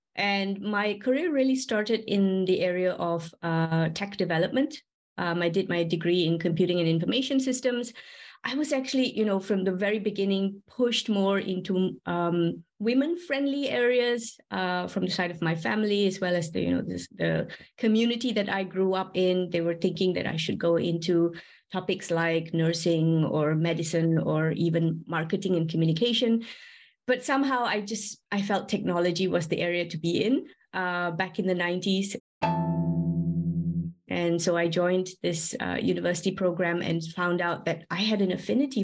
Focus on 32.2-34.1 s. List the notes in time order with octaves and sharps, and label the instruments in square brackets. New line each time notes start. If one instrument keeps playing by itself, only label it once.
[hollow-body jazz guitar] F2 E3 E5 A5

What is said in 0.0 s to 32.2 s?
and my career really started in the area of uh, tech development. Um, I did my degree in computing and information systems. I was actually, you know, from the very beginning pushed more into um, women-friendly areas uh, from the side of my family, as well as the, you know, this, the community that I grew up in. They were thinking that I should go into topics like nursing or medicine or even marketing and communication. But somehow I just I felt technology was the area to be in. Uh, back in the 90s.